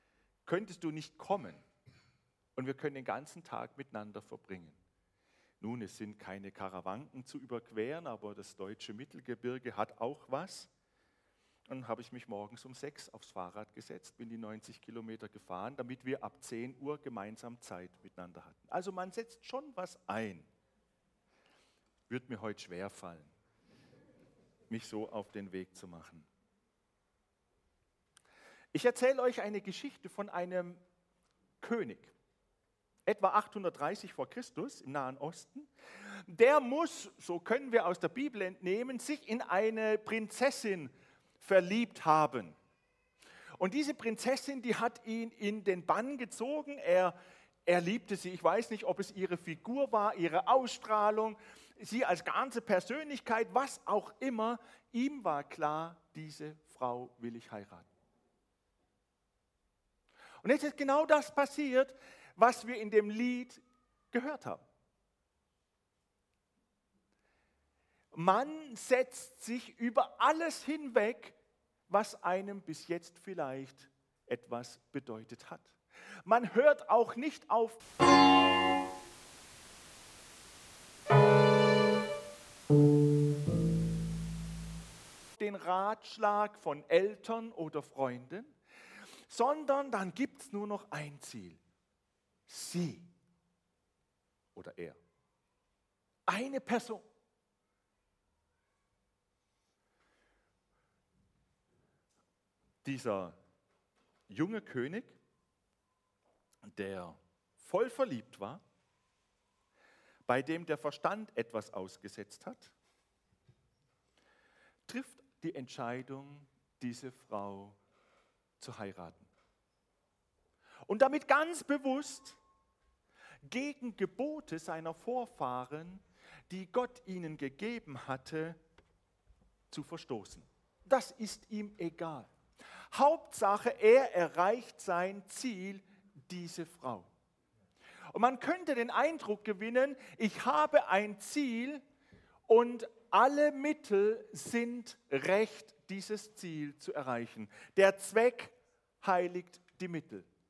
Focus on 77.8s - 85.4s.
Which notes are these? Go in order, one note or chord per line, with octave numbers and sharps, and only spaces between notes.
F#2 F4
C#3 G#3 A4 B4 D5
D3
A1